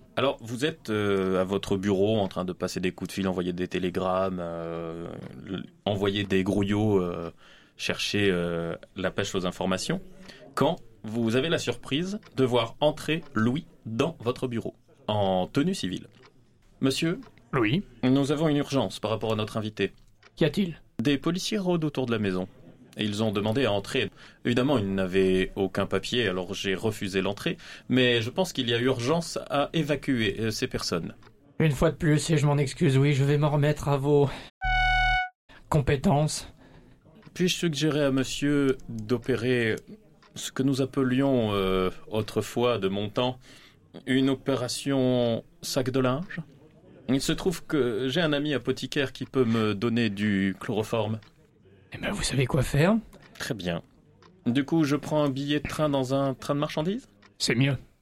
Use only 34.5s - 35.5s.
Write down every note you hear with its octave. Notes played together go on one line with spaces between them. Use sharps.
D#1 F#5